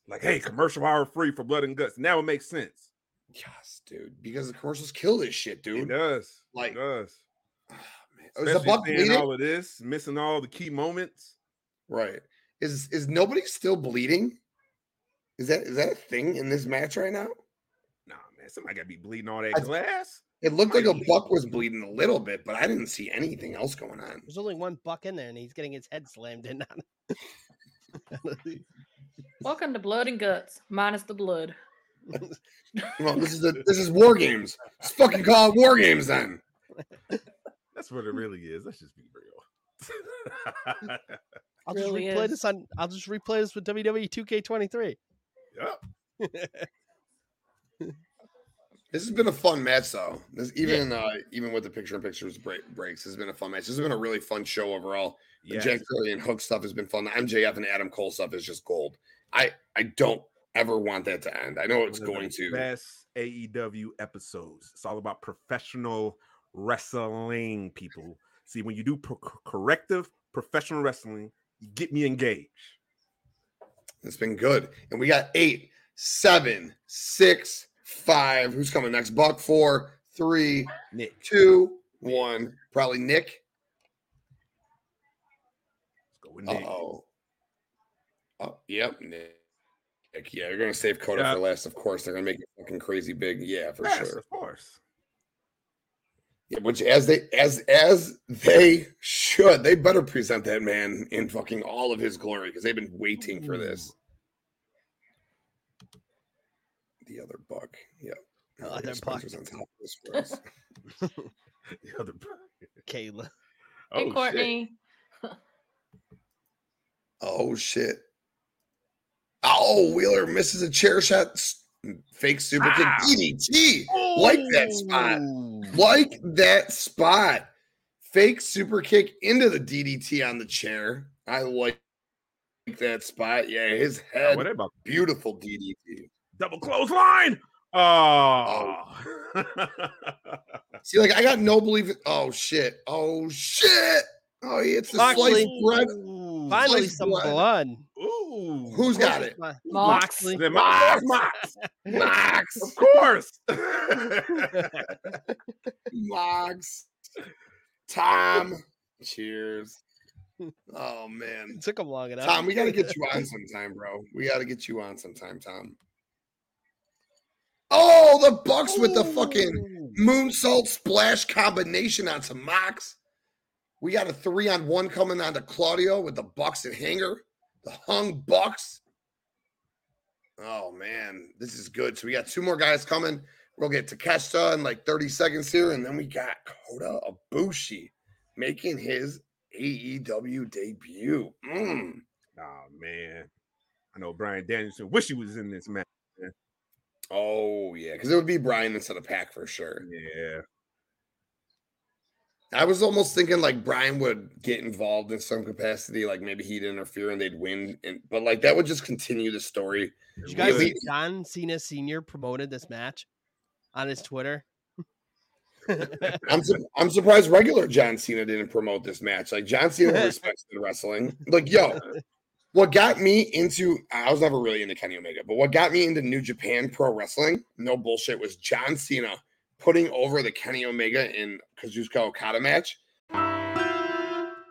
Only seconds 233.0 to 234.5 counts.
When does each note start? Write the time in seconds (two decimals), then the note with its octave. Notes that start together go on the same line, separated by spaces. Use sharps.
233.14 G2 E4 A#5 E6
233.56 F4 F#4 E6 G6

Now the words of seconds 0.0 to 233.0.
Like, hey, commercial hour free for blood and guts. Now it makes sense. Yes, dude. Because the commercials kill this shit, dude. It dude. does. Like- it does. Man. Is the Especially buck seeing bleeding? all of this, missing all the key moments. Right. Is is nobody still bleeding? Is that is that a thing in this match right now? Nah, man, somebody got to be bleeding all that I- glass. It looked like a buck was bleeding a little bit, but I didn't see anything else going on. There's only one buck in there, and he's getting his head slammed in on it. Welcome to Blood and Guts, minus the blood. Well, this is the this is war games. Let's fucking call it war games then. That's what it really is. Let's just be real. I'll Really just replay is. this on. I'll just replay this with WWE 2K23. yep. This has been a fun match though. This even uh even with the picture in pictures break, breaks, has been a fun match. This has been a really fun show overall. The Yes. Jack Perry and Hook stuff has been fun. The MJF and Adam Cole stuff is just gold. I I don't ever want that to end. I know it's One of going the to. best AEW episodes. It's all about professional wrestling, people. See, when you do pro- corrective professional wrestling, you get me engaged. It's been good. And we got eight, seven, six, five. Who's coming next? Buck four, three, Nick, two, one. Probably Nick. let's go with Nick. Oh, oh, yep, Nick. Yeah, you're gonna save Kota Yeah. for last. Of course, they're gonna make it fucking crazy big. Yeah, for Yes, sure. of course. Yeah, which as they as as they should, they better present that man in fucking all of his glory because they've been waiting for this. The other buck. Yep. The Oh, other yeah, buck. on top of this for us. The other. Kayla. Oh, hey, shit. Courtney. Oh shit. Oh, Wheeler misses a chair shot. Fake super kick. Ah. Ow. DDT. Like that spot. Like that spot. Fake super kick into the DDT on the chair. I like that spot. Yeah, his Oh, head. what about Beautiful DDT. double clothesline? Oh. See, like I got no belief. in- Oh shit. Oh shit. Oh, he hits the sliced bread. Ooh. Finally, Sliced some blood. blood. Ooh. Who's got it? Mo- Mox. Moxley. Then Mox, Mox, Mox. of course. Mox. Tom. Cheers. Oh man. It took him long enough. Tom, we got to get you on sometime, bro. We got to get you on sometime, Tom. Oh, the Bucks with the fucking moonsault splash combination onto Mox. We got a three on one coming on to Claudio with the Bucks and Hanger. The hung Bucks. Oh man, this is good. So we got two more guys coming. We'll get Takeshita in like 30 seconds here, and then we got Kota Ibushi making his AEW debut. Mm. Oh man, I know Bryan Danielson wish he was in this match. Oh yeah, because it would be Bryan instead of PAC for sure. Yeah, I was almost thinking like Bryan would get involved in some capacity, like maybe he'd interfere and they'd win, and but like that would just continue the story. Did you guys see John Cena Sr. promoted this match on his Twitter? I'm su- I'm surprised regular John Cena didn't promote this match. Like John Cena respects the wrestling. Like yo, what got me into I was never really into Kenny Omega, but what got me into New Japan Pro Wrestling, no bullshit, was John Cena putting over the Kenny Omega in Kazuchika Okada match.